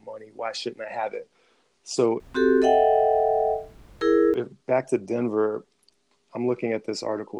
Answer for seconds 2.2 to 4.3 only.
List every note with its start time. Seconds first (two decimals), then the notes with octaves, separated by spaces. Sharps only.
2.34 C4 F#4 G4 A4
2.62 A4 D#5 E5 F#5 G5
4.01 E4 G#4 A#4